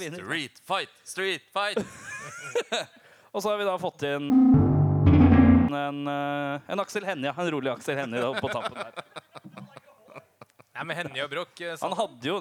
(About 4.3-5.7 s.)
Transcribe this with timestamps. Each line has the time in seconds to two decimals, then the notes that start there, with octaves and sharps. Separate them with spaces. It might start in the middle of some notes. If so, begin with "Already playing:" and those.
Already playing: A#3 C4
4.54 G2 D3
5.06 F2 C#4
5.10 D3 D4
5.20 B3 C#4
5.32 A#3 C4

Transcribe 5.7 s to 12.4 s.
en, eh, en Aksel Hennie. En rolig Aksel Hennie da, på tampen der. Nei, men Hennie og Broch eh, Han hadde jo